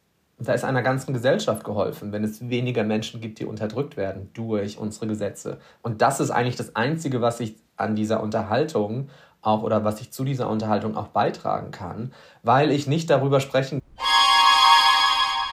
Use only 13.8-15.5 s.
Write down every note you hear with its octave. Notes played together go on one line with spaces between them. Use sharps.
G5 A#5 C6 C#6 D#6 G#6